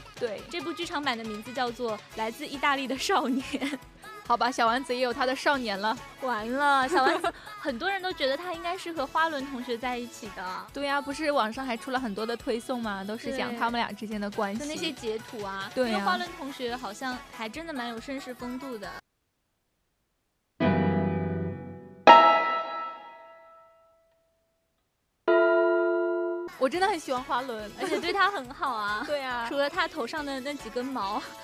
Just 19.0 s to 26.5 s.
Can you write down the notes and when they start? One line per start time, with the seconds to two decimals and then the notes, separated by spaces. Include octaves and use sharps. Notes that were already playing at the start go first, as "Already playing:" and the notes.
20.60 F#2 C#3 E3 G3 B3 E4
22.07 E5 G#5 A#5
25.28 F4 A4 E5 B5 F6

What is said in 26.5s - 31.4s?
我真的很喜欢花轮，而且对他很好啊。对啊，除了他头上的那几根毛，